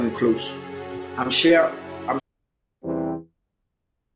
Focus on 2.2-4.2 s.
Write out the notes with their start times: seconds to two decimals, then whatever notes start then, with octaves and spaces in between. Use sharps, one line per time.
2.83 E2 C3 E3 G3 C4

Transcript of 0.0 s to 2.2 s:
we close. I'm sure I'm